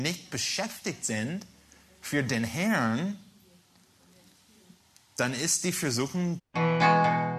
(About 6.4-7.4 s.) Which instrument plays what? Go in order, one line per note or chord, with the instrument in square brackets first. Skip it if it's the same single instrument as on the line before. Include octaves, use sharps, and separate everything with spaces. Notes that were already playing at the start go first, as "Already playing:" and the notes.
[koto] B2 [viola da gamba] E3
[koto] G#3 B3 F#4
B2